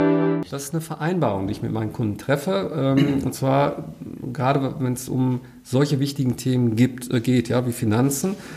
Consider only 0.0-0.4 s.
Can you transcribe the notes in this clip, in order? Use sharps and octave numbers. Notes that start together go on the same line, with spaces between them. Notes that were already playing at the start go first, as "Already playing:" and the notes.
Already playing: E3 D4 G4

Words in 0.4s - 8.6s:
Das ist eine Vereinbarung, die ich mit meinen Kunden treffe. Ähm, und zwar gerade, wenn es um solche wichtigen Themen gibt, äh, geht, ja, wie Finanzen,